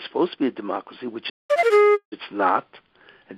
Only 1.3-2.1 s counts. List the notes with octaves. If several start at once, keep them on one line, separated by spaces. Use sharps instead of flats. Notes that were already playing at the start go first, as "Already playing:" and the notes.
D5
F5
A#4
G#4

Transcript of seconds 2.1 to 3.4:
it's not, and